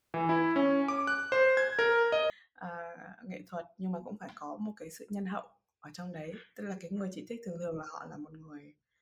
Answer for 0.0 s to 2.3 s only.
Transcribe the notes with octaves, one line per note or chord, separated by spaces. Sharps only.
E3
E4
C#4
D6
F#6
C5
G#6
A#4
D#5